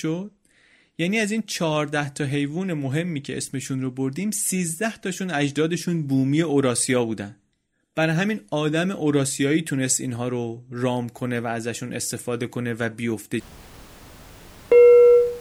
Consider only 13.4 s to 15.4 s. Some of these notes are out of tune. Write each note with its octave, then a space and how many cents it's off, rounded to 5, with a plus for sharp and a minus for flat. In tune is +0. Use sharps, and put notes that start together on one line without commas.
B4 -45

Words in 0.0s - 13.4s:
شد؟ یعنی از این 14 تا حیوان مهمی که اسمشون رو بردیم 13 تاشون اجدادشون بومی اوراسیا بودن. برای همین آدم اوراسیایی تونست اینها رو رام کنه و ازشون استفاده کنه و بیفته